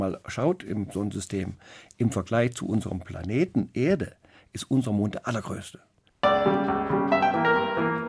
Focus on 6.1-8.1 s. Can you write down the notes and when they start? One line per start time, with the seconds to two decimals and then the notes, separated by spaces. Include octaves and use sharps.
6.23 C#2 D5
6.46 C#3 G3
6.68 C#2
6.90 C#3 G3
7.11 G2 E5
7.22 G5
7.34 E3 A#3
7.45 A#4
7.56 G2
7.77 E3 A#3